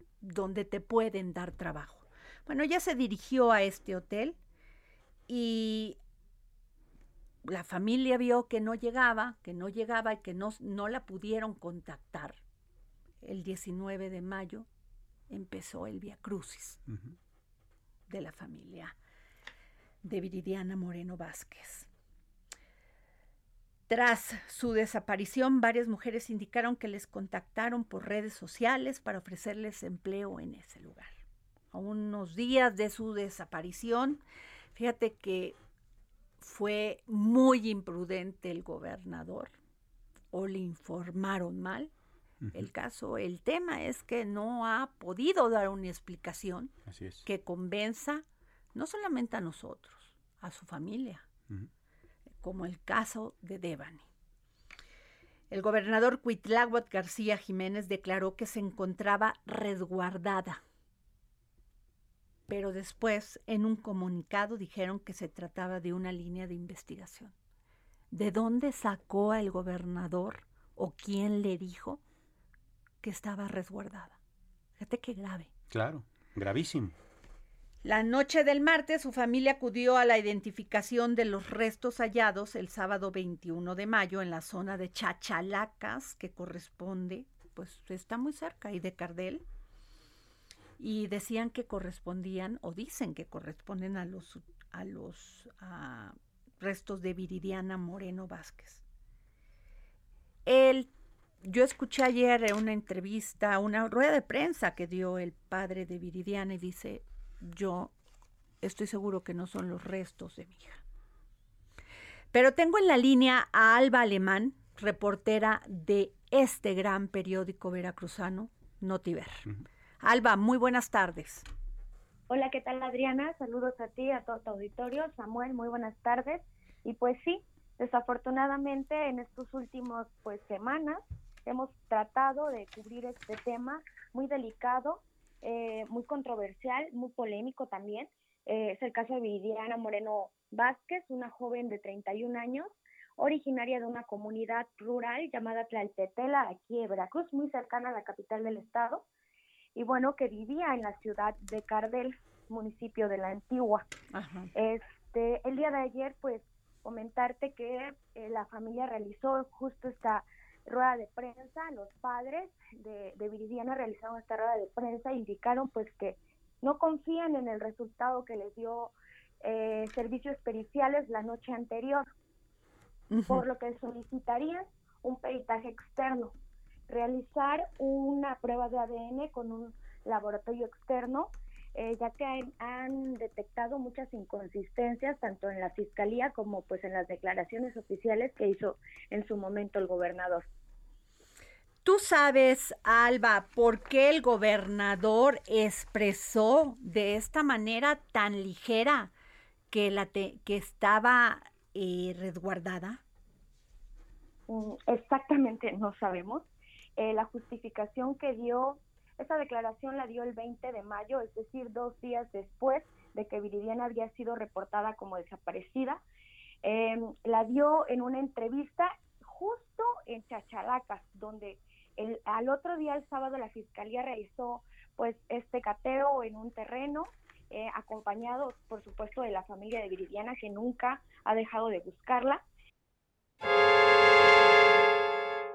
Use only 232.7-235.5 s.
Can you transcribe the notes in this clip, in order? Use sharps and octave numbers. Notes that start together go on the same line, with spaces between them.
G#4 A4 C5 C#5 F5 A5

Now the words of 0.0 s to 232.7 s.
donde te pueden dar trabajo. Bueno, ella se dirigió a este hotel y la familia vio que no llegaba, que no llegaba y que no, no la pudieron contactar. El 19 de mayo empezó el Via Crucis de la familia de Viridiana Moreno Vázquez. Tras su desaparición, varias mujeres indicaron que les contactaron por redes sociales para ofrecerles empleo en ese lugar. A unos días de su desaparición, fíjate que fue muy imprudente el gobernador o le informaron mal. El caso, el tema es que no ha podido dar una explicación Así es. que convenza no solamente a nosotros, a su familia, como el caso de Devani. El gobernador Cuitláhuac García Jiménez declaró que se encontraba resguardada, pero después en un comunicado dijeron que se trataba de una línea de investigación. ¿De dónde sacó al gobernador o quién le dijo que estaba resguardada? Fíjate qué grave. Claro. Gravísimo. La noche del martes, su familia acudió a la identificación de los restos hallados el sábado 21 de mayo en la zona de Chachalacas, que corresponde, pues está muy cerca, y de Cardel. Y decían que correspondían, o dicen que corresponden a los, a los restos de Viridiana Moreno Vázquez. El yo escuché ayer una entrevista, una rueda de prensa que dio el padre de Viridiana y dice, yo estoy seguro que no son los restos de mi hija. Pero tengo en la línea a Alba Alemán, reportera de este gran periódico veracruzano, Notiver. Alba, muy buenas tardes. Hola, ¿qué tal Adriana? Saludos a ti, a todo tu auditorio. Samuel, muy buenas tardes. Y pues sí, desafortunadamente en estos últimos pues semanas hemos tratado de cubrir este tema muy delicado, eh, muy controversial, muy polémico también. Eh, es el caso de Viridiana Moreno Vázquez, una joven de 31 años, originaria de una comunidad rural llamada Tlaltetela, aquí en Veracruz, muy cercana a la capital del estado, y bueno, que vivía en la ciudad de Cardel, municipio de la Antigua. Ajá. Este, el día de ayer, pues, comentarte que eh, la familia realizó justo esta rueda de prensa, los padres de, de Viridiana realizaron esta rueda de prensa e indicaron pues que no confían en el resultado que les dio eh, servicios periciales la noche anterior, por lo que solicitarían un peritaje externo, realizar una prueba de ADN con un laboratorio externo, eh, ya que han, han detectado muchas inconsistencias tanto en la fiscalía como pues en las declaraciones oficiales que hizo en su momento el gobernador. Tú sabes, Alba, por qué el gobernador expresó de esta manera tan ligera que, la te- que estaba eh, resguardada. Mm, Exactamente, no sabemos. Eh, la justificación que dio, esa declaración la dio el 20 de mayo, es decir, dos días después de que Viridiana había sido reportada como desaparecida. Eh, la dio en una entrevista justo en Chachalacas, donde el, al otro día, el sábado, la fiscalía realizó pues este cateo en un terreno, eh, acompañado, por supuesto, de la familia de Viridiana, que nunca ha dejado de buscarla.